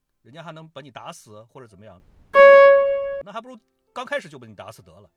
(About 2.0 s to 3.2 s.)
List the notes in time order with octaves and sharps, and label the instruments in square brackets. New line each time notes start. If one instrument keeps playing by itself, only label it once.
[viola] C#5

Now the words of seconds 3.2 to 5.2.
那还不如刚开始就把你打死得了。